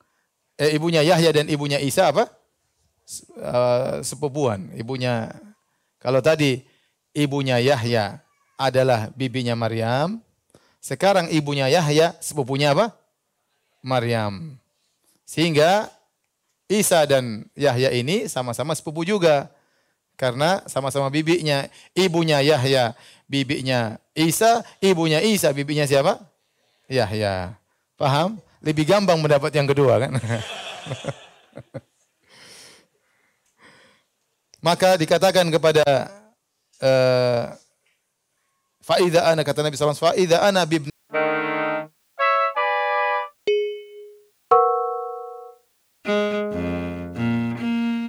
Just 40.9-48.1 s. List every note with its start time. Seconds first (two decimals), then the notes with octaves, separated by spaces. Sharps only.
41.12 D3 D#3 A3
42.20 C#5 E5
42.57 B4 D5 G#5
43.47 G#4
44.51 A#4 B4 F#5 C#6 E6
46.05 G#3
46.52 F2
47.15 A#2
47.58 A#3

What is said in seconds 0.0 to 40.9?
Eh, ibunya Yahya dan ibunya Isa apa? Uh, sepupuan. Ibunya kalau tadi ibunya Yahya adalah bibinya Maryam, sekarang ibunya Yahya sepupunya apa? Maryam. Sehingga Isa dan Yahya ini sama-sama sepupu juga. Karena sama-sama bibinya. Ibunya Yahya, bibinya Isa, ibunya Isa, bibinya siapa? Yahya. Paham? Lebih gampang mendapat yang kedua kan? Maka dikatakan kepada uh, Fa'idha ana kata Nabi SAW, Fa'idha ana